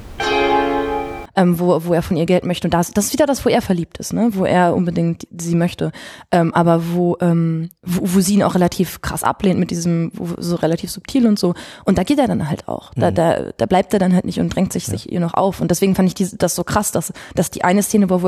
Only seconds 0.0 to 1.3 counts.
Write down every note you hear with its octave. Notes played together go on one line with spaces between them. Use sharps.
A3 C#4 F4 G#4 G5